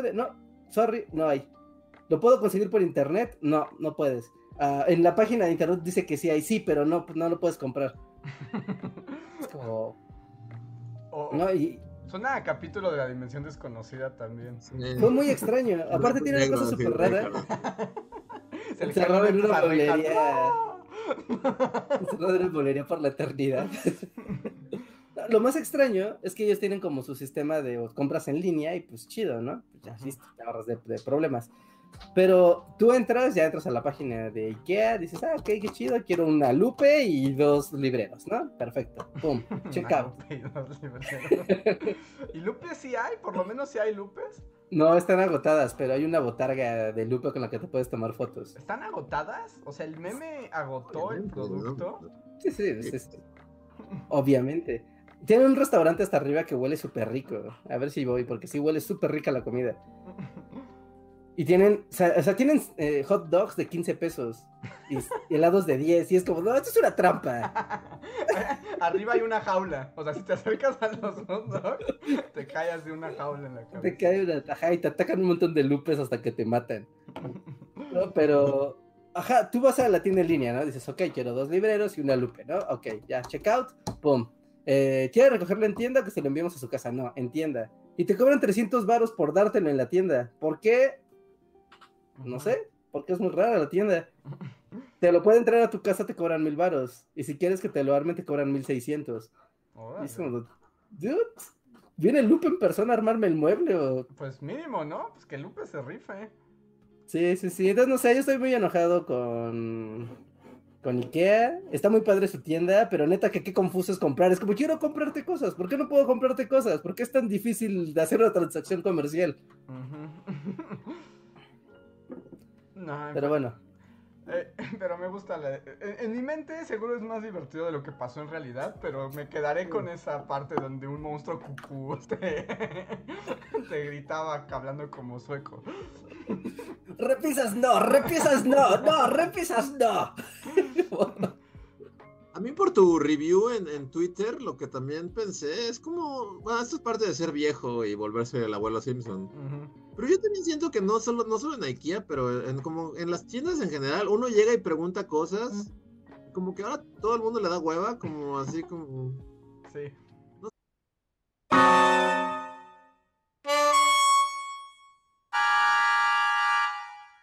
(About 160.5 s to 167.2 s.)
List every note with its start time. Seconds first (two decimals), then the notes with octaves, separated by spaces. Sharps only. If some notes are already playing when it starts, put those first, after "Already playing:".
161.52 F#3 C4 D#5 A5 C#6 D#6 F#6 A#6
163.47 D4
163.72 C#6
165.33 G#5 A#5 B5 D6 F6 F#6